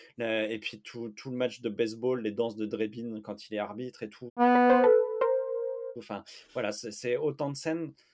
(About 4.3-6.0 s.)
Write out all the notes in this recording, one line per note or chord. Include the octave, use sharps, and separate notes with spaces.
B3
B4
C5
A4 B4
A#4 C5